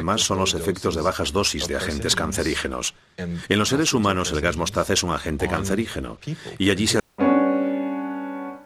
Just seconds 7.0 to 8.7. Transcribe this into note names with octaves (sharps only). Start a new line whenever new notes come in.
G3 B3 C#4 D4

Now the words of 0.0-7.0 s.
más son los efectos de bajas dosis de agentes cancerígenos. En los seres humanos el gas mostaza es un agente cancerígeno y allí se